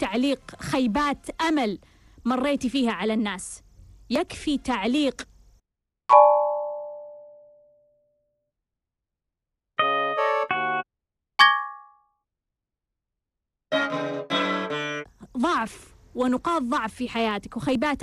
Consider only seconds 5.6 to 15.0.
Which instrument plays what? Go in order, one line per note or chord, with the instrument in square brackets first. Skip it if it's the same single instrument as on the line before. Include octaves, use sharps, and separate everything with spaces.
[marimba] D5 G#5 A5 B5 C#6
[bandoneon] C#3 [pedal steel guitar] D#5
[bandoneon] A4 C#5 D5
[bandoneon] D#2 [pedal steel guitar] F#4
[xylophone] G#5 C#6 D6 G#6 A#6 G7
[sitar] G#2 C#4 D#5
E2 C#3
F#2 A2 E4
D3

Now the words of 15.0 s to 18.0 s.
ضعف ونقاط ضعف في حياتك وخيبات